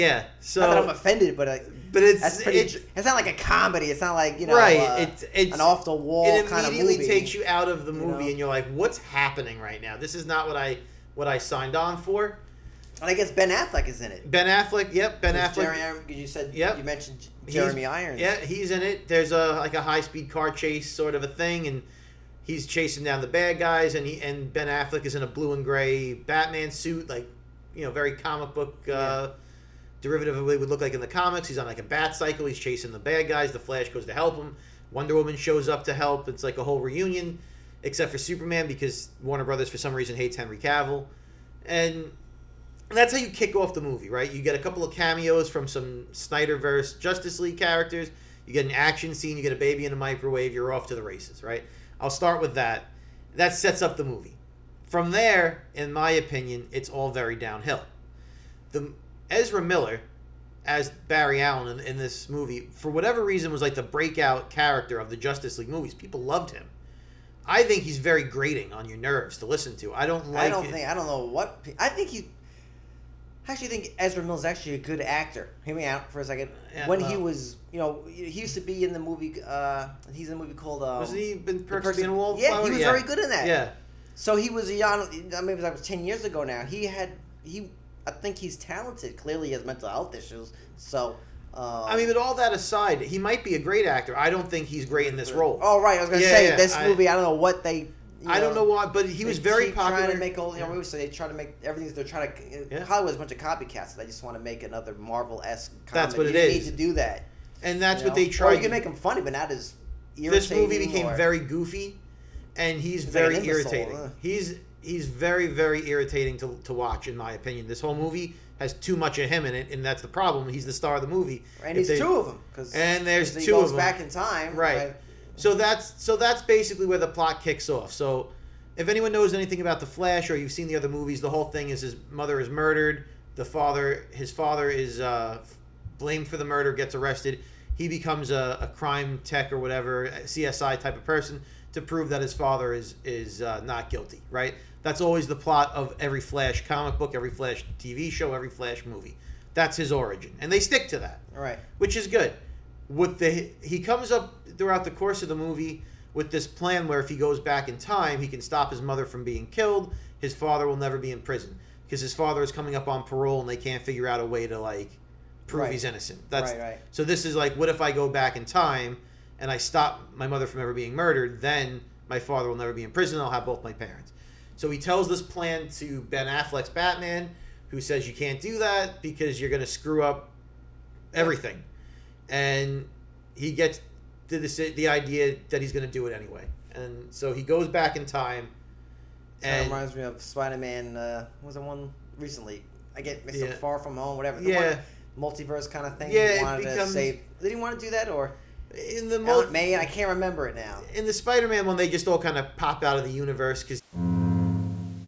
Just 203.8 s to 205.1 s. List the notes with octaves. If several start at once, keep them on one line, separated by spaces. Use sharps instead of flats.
F2 G#2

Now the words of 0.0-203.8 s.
yeah. So not that I'm offended, but like, but it's that's pretty. it's, It's, not like a comedy. It's not like you know, right. uh, it's it's an off the wall It kind of immediately takes you out of the you movie, know? and you're like, "What's happening right now? This is not what I what I signed on for." And I guess Ben Affleck is in it. Ben Affleck, yep, Ben Affleck. Jeremy, because you said Yep. you mentioned He's- Jeremy Irons. Yeah, he's in it. There's a like a high speed car chase sort of a thing, and he's chasing down the bad guys, and he and Ben Affleck is in a blue and gray Batman suit, like you know, very comic book uh, derivative of what it would look like in the comics. He's on like a bat cycle. He's chasing the bad guys. The Flash goes to help him. Wonder Woman shows up to help. It's like a whole reunion, except for Superman because Warner Brothers for some reason hates Henry Cavill, and and that's how you kick off the movie, right? You get a couple of cameos from some Snyderverse Justice League characters. You get an action scene. You get a baby in a microwave. You're off to the races, right? I'll start with that. That sets up the movie. From there, in my opinion, it's all very downhill. The Ezra Miller as Barry Allen in, in this movie, for whatever reason, was like the breakout character of the Justice League movies. People loved him. I think he's very grating on your nerves to listen to. I don't like. I don't it. think I don't know what I think he. I actually think Ezra Miller's actually a good actor. Hear me out for a second. Yeah, when he was, you know, he used to be in the movie. Uh, he's in a movie called. Um, Was he been The Perks a of- Yeah, he was very good in that. Yeah. So he was a young. I mean, that was ten years ago now. He had he. I think he's talented. Clearly, he has mental health issues. So. Um, I mean, with all that aside, he might be a great actor. I don't think he's great in this role. Oh right, I was gonna Yeah, say yeah, this I- movie. I don't know what they. You I don't know why, but he was very popular. Trying to make all you know, so they try to make everything. They're trying to. Uh, yeah. Hollywood's a bunch of copycats. They just want to make another Marvel esque. That's what you it didn't is. Need to do that. and that's you what know? they Or tried. you can make them funny, but not as. this movie became or- very goofy, and he's like very an irritating. huh? He's he's very very irritating to, to watch, in my opinion. This whole movie has too much of him in it, and that's the problem. He's the star of the movie. And If he's they- two of them because And there's two goes them back in time. Right. So that's so that's basically where the plot kicks off. So if anyone knows anything about the Flash or you've seen the other movies, the whole thing is his mother is murdered. The father, his father is uh, blamed for the murder, gets arrested. He becomes a, a crime tech or whatever, CSI type of person to prove that his father is is uh, not guilty. Right. That's always the plot of every Flash comic book, every Flash TV show, every Flash movie. That's his origin, and they stick to that All right. which is good. With the he comes up throughout the course of the movie with this plan where if he goes back in time, he can stop his mother from being killed. His father will never be in prison because his father is coming up on parole and they can't figure out a way to like prove Right. he's innocent. That's Right, right. so. This is like, what if I go back in time and I stop my mother from ever being murdered? Then my father will never be in prison. I'll have both my parents. So he tells this plan to Ben Affleck's Batman, who says you can't do that because you're going to screw up everything. And he gets to the, the idea that he's going to do it anyway. And so he goes back in time. That And reminds me of Spider Man. Uh, was the one recently? I get mixed Yeah. up. Far from home, whatever. The Yeah. one multiverse kind of thing. Yeah, he wanted becomes- to save. Did he want to do that or in the mo- Aunt May? I can't remember it now. in the Spider-Man one, they just all kind of pop out of the universe because